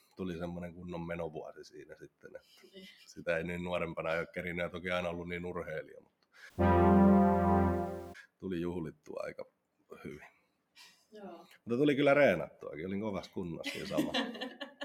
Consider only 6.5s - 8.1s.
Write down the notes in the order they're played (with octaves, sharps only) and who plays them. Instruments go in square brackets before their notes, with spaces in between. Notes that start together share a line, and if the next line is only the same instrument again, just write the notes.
[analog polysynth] F2 F3 G3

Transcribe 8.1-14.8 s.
tuli juhlittua aika hyvin. Joo. Mutta tuli kyllä reenattuakin, olin kovassa kunnossa sama.